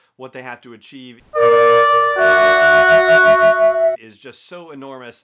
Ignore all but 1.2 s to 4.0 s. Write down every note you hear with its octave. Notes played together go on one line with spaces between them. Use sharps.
A#4 D5
F#4 E5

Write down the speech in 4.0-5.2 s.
is just so enormous